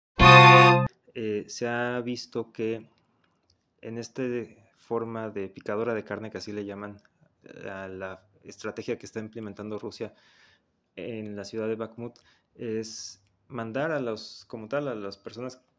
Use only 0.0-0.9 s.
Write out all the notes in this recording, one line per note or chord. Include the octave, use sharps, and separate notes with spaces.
C3 G3 F4 F#4 C5 A5 D#6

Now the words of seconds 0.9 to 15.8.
eh, se ha visto que en esta forma de picadora de carne, que así le llaman la estrategia que está implementando Rusia en la ciudad de Bakhmut, es mandar a los, como tal, a las personas